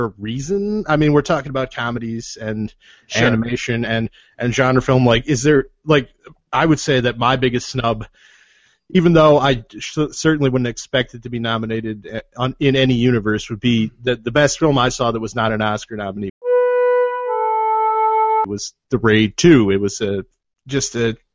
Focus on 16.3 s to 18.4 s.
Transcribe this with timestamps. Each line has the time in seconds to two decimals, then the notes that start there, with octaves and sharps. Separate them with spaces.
16.44 B4
17.28 A4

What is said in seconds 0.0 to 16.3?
a reason? I mean, we're talking about comedies and Sure. animation and and genre film. Like, is there like I would say that my biggest snub even though I sh- certainly wouldn't expect it to be nominated uh, on, in any universe, would be the the best film I saw that was not an Oscar nominee